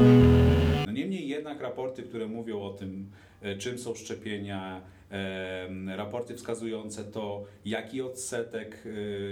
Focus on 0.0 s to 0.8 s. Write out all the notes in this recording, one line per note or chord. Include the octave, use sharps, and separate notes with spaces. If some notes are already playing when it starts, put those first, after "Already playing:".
Already playing: B2 G#3 B3
E2
D3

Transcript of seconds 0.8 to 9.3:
No niemniej jednak raporty, które mówią o tym, e, czym są szczepienia, raporty wskazujące to, jaki odsetek